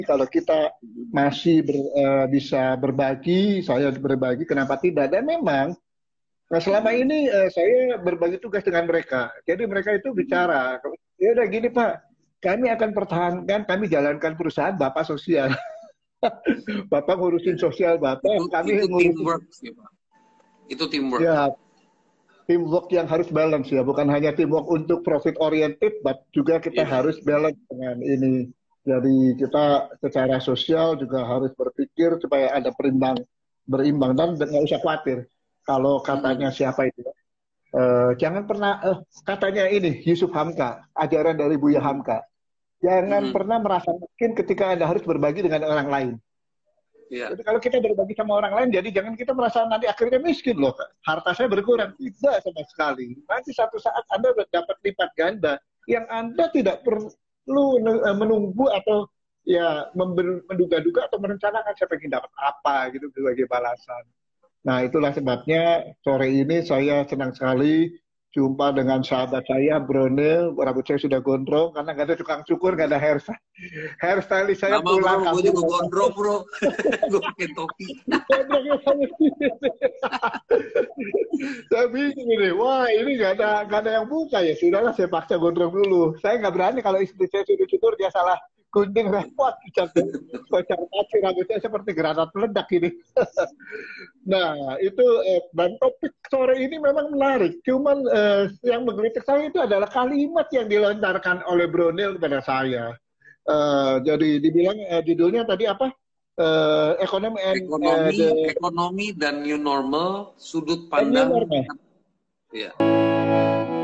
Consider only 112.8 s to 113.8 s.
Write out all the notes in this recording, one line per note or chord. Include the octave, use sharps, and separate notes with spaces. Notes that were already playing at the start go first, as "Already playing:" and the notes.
Already playing: A2 E3 C#4 E4 C#5
E4
E3 B3 E4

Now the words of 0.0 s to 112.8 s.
Kalau kita masih ber, uh, bisa berbagi, saya berbagi, kenapa tidak? Dan memang Nah selama ini uh, saya berbagi tugas dengan mereka. Jadi mereka itu bicara, ya udah gini Pak, kami akan pertahankan, kami jalankan perusahaan Bapak sosial. Bapak ngurusin sosial Bapak, itu, kami itu ngurusin... teamwork sih Pak. Itu teamwork. Ya, teamwork yang harus balance ya, bukan hanya teamwork untuk profit oriented, but juga kita yeah. harus balance dengan ini. Jadi kita secara sosial juga harus berpikir supaya ada perimbang, berimbang dan nggak usah khawatir kalau katanya hmm. siapa itu. Uh, jangan pernah uh, katanya ini Yusuf Hamka, ajaran dari Buya Hamka. Jangan hmm. pernah merasa miskin ketika Anda harus berbagi dengan orang lain. Yeah. Jadi kalau kita berbagi sama orang lain, jadi jangan kita merasa nanti akhirnya miskin loh. Harta saya berkurang. Tidak sama sekali. Nanti satu saat Anda dapat lipat ganda yang Anda tidak perlu eh, menunggu atau ya menduga-duga atau merencanakan saya pengen dapat apa gitu sebagai balasan. Nah itulah sebabnya sore ini saya senang sekali jumpa dengan sahabat saya Bronel rambut saya sudah gondrong karena nggak ada tukang cukur nggak ada hairstyle hairstylist saya Lama pulang bro, gue juga gondrong bro. Gue pakai topi. Saya bingung ini. Wah ini nggak ada nggak ada yang buka ya. Sudahlah saya paksa gondrong dulu. Saya nggak berani kalau istri saya sudah cukur dia salah gunting repot kocak kacir rambutnya seperti granat meledak ini. Nah itu eh, dan topik sore ini memang menarik. Cuman eh, yang menggelitik saya itu adalah kalimat yang dilontarkan oleh Brunel kepada saya. Eh, jadi dibilang eh, judulnya tadi apa? Eh, ekonomi and, ekonomi uh, the, ekonomi dan new normal sudut pandang ya